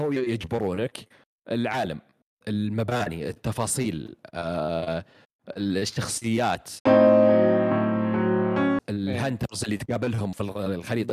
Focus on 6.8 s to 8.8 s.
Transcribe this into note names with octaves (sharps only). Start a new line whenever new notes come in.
A2 C4 D#4
F#3
A2
F#3
C#4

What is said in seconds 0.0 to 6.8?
هو يجبرونك العالم المباني التفاصيل آه، الشخصيات